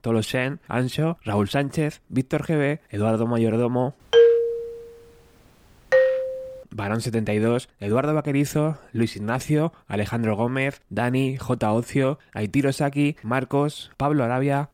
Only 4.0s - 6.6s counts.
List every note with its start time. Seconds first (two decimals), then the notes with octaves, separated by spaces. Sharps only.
4.13 A#4
5.92 C5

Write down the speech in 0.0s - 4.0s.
Toloshen, Ancho, Raúl Sánchez, Víctor GB, Eduardo Mayordomo,